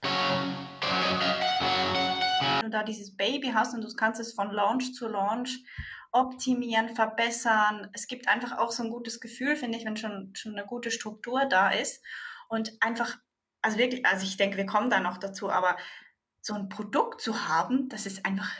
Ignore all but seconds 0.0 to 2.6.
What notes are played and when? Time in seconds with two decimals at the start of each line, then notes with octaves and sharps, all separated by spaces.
0.04 F#2 C#3 F#3 C#5
0.83 C#3 F#3 C5 D5
0.87 F#2
1.02 C#5 D#5
1.22 D#5 F5
1.42 F#5
1.61 F#2 C#3 F#3
1.68 F#5
1.95 F#5
2.22 F#5
2.41 C#3 F#3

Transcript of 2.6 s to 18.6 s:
du da dieses Baby hast und du kannst es von Launch zu Launch optimieren, verbessern. Es gibt einfach auch so ein gutes Gefühl, finde ich, wenn schon, schon eine gute Struktur da ist. Und einfach, also wirklich, also ich denke, wir kommen da noch dazu, aber so ein Produkt zu haben, das ist einfach